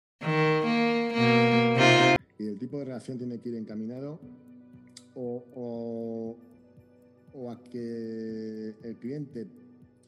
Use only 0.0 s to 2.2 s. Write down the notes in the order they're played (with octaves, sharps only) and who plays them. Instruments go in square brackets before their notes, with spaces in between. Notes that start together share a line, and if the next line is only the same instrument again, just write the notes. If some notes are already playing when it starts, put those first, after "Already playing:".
[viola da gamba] D#3
A#3
B2 A#3
C3 D#4 F4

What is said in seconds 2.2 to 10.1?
y el tipo de relación tiene que ir encaminado o, o, a que el cliente,